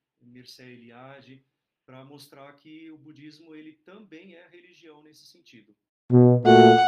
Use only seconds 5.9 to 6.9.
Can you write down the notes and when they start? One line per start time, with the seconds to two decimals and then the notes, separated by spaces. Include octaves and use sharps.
6.12 B2
6.46 A#2 A3 F#4 F#5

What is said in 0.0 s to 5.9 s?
Mircea Eliade, para mostrar que o budismo ele também é religião nesse sentido.